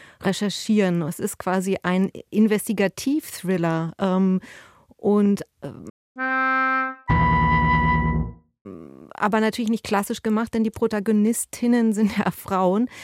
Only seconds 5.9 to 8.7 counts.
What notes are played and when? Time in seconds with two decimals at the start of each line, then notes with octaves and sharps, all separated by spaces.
6.18 C4
7.09 A#1 D#2 E3 B5